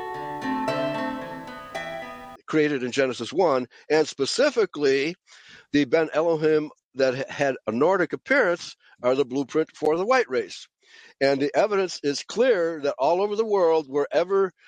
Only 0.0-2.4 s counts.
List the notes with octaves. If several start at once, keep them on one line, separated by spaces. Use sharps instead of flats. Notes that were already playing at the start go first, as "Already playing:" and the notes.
Already playing: F#4 A4
D3
A3 C4
D3 C5 E5
A3 C4
E3
B3
E3 E5 G5
B3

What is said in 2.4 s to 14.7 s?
created in Genesis 1, and specifically the Ben Elohim that had a Nordic appearance are the blueprint for the white race. And the evidence is clear that all over the world, wherever